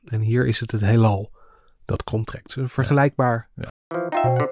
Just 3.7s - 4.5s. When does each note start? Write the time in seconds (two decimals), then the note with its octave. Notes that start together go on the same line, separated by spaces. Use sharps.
3.91 E3 F3
4.12 D#4 F4 E5 G5
4.24 B2 C5
4.36 D3 F#5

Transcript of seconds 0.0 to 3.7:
En hier is het het heelal dat krom trekt. Dus een vergelijkbaar, Ja.